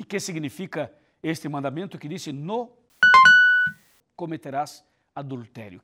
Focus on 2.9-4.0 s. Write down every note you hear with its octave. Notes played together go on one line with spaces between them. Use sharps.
F#6
C6
F#6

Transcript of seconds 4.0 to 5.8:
cometerás adultério.